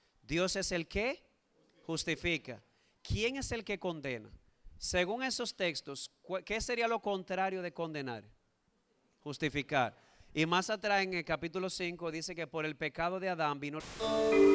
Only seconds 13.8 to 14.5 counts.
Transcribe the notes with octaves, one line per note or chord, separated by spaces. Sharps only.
A3 D4
D4 G4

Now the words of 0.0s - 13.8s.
Dios es el que justifica. ¿Quién es el que condena? Según esos textos, ¿qué sería lo contrario de condenar? Justificar. Y más atrás en el capítulo 5 dice que por el pecado de Adán vino